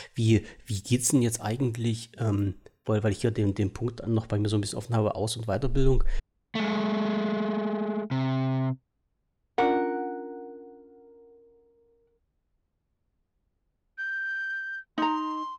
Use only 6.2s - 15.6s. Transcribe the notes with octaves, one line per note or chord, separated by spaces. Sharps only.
G#3 A3
C3
C#4 D4 F4 A#4 F#5
G6
D#4 A#5 C6